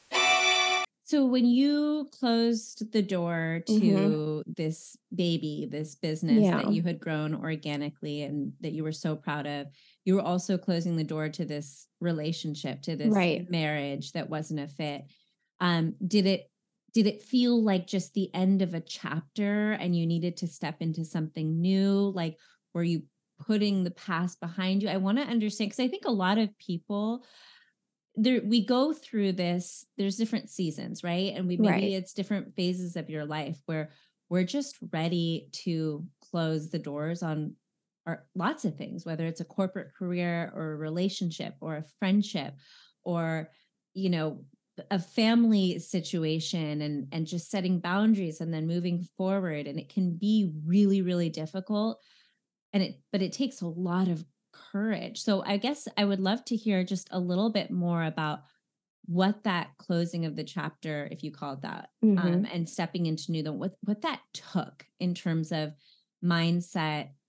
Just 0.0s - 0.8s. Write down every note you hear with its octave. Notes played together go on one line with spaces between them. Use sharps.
F#4 E5 A5 D6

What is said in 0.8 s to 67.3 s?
So, when you closed the door to mm-hmm. this baby, this business yeah. that you had grown organically and that you were so proud of, you were also closing the door to this relationship, to this right. marriage that wasn't a fit um, did it did it feel like just the end of a chapter and you needed to step into something new? Like were you putting the past behind you? I want to understand because i think a lot of people there we go through this there's different seasons right? And we maybe right. it's different phases of your life where we're just ready to close the doors on our, lots of things whether it's a corporate career or a relationship or a friendship or you know a family situation and and just setting boundaries and then moving forward. And it can be really really difficult. And it but it takes a lot of courage. So i guess i would love to hear just a little bit more about what that closing of the chapter if you call it that um, mm-hmm. um, and stepping into new what what that took in terms of mindset